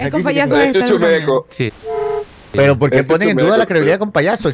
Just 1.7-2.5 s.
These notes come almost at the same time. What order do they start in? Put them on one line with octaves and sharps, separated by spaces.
A4 F5 B5 G#4